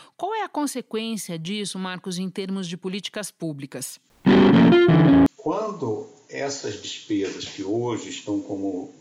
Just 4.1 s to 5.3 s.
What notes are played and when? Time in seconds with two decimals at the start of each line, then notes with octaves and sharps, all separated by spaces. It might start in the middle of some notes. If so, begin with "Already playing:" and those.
4.26 G3 B3 C#4 D#4 F#4 G4
4.53 F3 A3 A#3 C#4
4.72 F4
4.88 D3 E3
5.08 E2 C#4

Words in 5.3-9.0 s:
Quando essas despesas que hoje estão como.